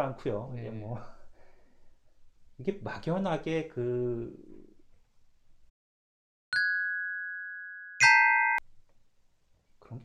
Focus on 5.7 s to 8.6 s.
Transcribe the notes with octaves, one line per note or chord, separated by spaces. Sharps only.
F#6 G#6
A5 A#5 G6 B6 C7 D#7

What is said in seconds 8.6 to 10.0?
그런